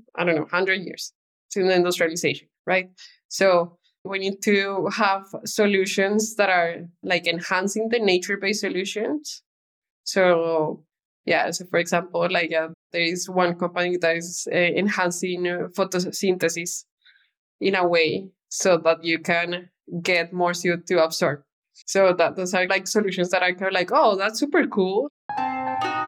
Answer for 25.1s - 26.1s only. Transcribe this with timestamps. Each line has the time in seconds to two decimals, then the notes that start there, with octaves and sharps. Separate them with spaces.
25.29 G#5
25.37 C4 G5 A5
25.67 G5 A5
25.81 D#4 F#4